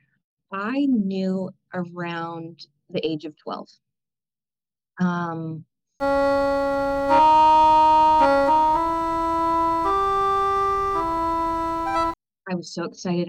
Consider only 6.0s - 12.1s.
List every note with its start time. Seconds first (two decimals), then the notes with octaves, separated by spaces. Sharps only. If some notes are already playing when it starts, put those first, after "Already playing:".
Already playing: C#4
7.09 D#4
8.20 C#4
8.47 D#4
8.74 E4
9.85 G4
10.94 E4
11.86 G5
11.95 E5